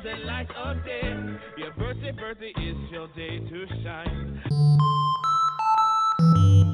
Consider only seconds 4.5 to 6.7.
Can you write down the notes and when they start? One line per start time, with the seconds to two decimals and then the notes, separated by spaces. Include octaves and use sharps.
4.51 D3
4.80 C6
5.24 E6
5.59 A5
5.78 E6
6.19 E3
6.36 G2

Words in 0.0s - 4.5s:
the light of day. Your birthday, birthday is your day to shine.